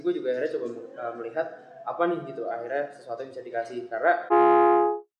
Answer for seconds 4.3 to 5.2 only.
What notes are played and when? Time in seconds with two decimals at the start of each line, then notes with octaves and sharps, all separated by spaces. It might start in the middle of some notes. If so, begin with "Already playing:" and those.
Already playing: F4 G#4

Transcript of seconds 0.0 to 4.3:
gue juga akhirnya coba uh, melihat apa nih gitu akhirnya sesuatu yang bisa dikasih. Karena